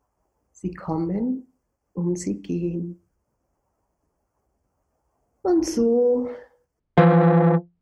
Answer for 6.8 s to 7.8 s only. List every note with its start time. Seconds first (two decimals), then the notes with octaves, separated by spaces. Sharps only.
6.98 E3 F3